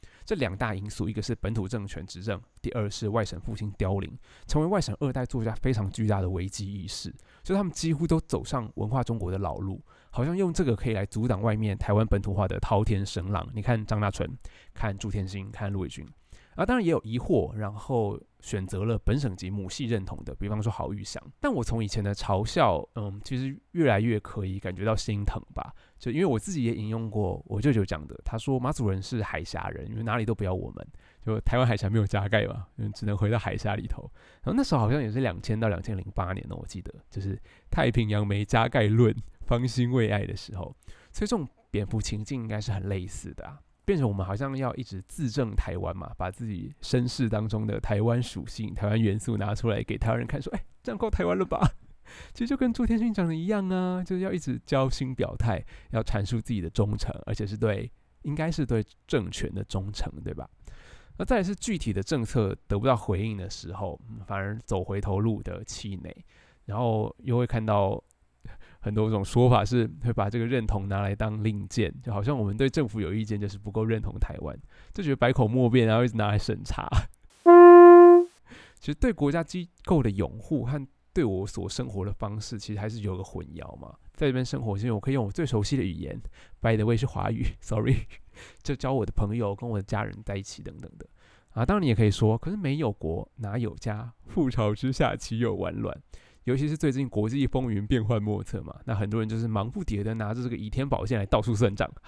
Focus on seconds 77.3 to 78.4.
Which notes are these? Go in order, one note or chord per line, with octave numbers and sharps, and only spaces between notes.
F4